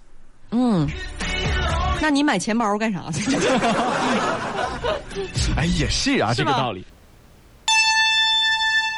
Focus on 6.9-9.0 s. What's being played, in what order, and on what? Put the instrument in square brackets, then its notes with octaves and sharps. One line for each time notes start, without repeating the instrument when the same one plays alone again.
[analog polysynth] A5